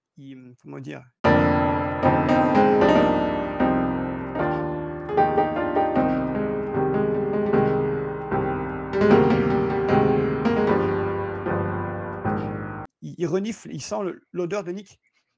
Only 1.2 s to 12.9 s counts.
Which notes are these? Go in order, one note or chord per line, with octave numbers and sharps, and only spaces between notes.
F1 F2 D3 A#3 D4
F1 F2 D3 C4 D#4
C4 D#4
G#3 C4
C2 C3 F3 D4
D#4
A#3 D4
C2 C3 F3 C4 D#4
D#4
D#2 D#3 D4 F4
G#4
D#2 D#3 D#4 G4
D#4 G4
D4 F4
D#4 G4
C2 C3 D#3 C4 D#4
G#3
C2 C3 D#3 G3
G#3
G3
G#3
G3
C2 C3 D#3 G#3
C2 C3 D#3
G3
G#3
D2 C3 D#3 G3 A#3
G3 A#3
G3
G3
D2 C3 D#3 G#3
A#3
G#3
G1 G2 F3 G3
G1 G2 F3
A#1 G#2 D#3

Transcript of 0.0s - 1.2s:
il- comment dire